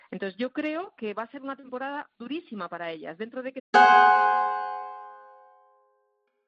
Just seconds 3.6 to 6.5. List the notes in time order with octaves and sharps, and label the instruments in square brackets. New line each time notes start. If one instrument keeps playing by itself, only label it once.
[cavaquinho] G#4 C5 F#5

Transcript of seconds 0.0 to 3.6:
Entonces yo creo que va a ser una temporada durísima para ellas, dentro de que